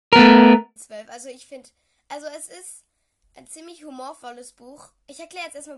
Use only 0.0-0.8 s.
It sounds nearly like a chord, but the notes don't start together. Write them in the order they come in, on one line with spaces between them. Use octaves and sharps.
A#4 B3 A3